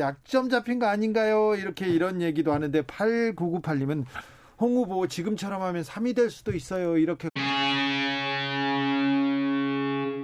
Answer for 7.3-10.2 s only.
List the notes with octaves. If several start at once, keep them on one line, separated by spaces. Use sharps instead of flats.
C#3 G#4